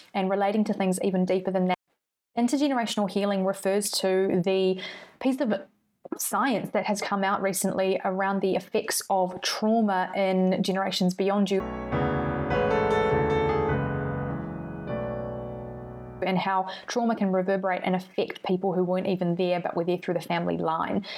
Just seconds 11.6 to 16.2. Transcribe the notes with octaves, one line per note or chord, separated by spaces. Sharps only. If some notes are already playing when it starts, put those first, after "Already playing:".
Already playing: B1 B2 A3 C#4 C#5
E1 D2 C#3 E3 B3
A1 G#2 G#3 C#4 B4
A4
A4
E1 D2 C#3 E3 A4
A4
G#4
F#1 E2 C#3 G#3 B4
F#2 E3 G#3
B1 B2 A3 C#4 D5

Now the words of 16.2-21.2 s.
and how trauma can reverberate and affect people who weren't even there but were there through the family line.